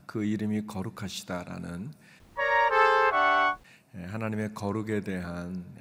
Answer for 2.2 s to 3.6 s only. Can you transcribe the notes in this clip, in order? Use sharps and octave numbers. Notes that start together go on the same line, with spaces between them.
A#4 C#5 D5 A#5
G#4 A4 C5
D4 G4 D5 E5 F#5 C#6